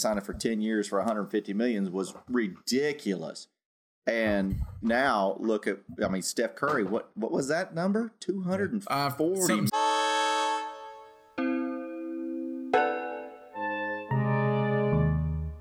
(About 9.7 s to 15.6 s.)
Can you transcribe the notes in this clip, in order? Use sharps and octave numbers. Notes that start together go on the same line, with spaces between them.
D#4 A4 C#5
C4 E4 C5
A4 B4 D5 F#5 G#5
G#2 C5 A5
C3 G#3 D5 A#5
D#2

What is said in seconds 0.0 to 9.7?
signing for 10 years for 150 million was ridiculous. And now look at, I mean, Steph Curry. What what was that number? Two hundred and Uh, forty something's